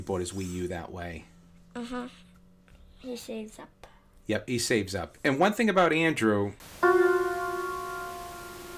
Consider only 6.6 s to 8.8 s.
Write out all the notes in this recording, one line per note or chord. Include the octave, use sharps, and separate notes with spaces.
F4 F#4